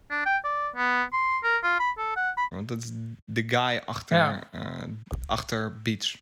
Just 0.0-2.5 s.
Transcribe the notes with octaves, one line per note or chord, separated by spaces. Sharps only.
D4
G5
D5
B3
C6
A#4
F4
B5
A4
F#5
B5